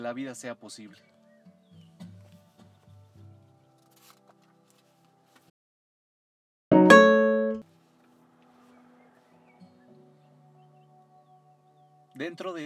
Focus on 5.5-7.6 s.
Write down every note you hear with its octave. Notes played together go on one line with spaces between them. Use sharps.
F#3 D#4
A3 C#5